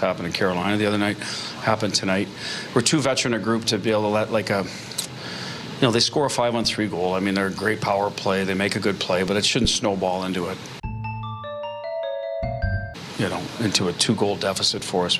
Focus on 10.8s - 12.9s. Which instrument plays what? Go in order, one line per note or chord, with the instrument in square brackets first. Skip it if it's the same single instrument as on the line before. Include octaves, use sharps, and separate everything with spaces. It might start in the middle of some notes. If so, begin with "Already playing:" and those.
[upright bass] A2 [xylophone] A5
[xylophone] A5
D6
D5
A#5
E5
C#5
E5
[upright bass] A#2 [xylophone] F5
[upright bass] G2 [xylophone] G6
[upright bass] A2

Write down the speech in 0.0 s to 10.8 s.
Happened in Carolina the other night, happened tonight. We're too veteran a group to be able to let like a you know they score a five on three goal. I mean they're a great power play. They make a good play, but it shouldn't snowball into it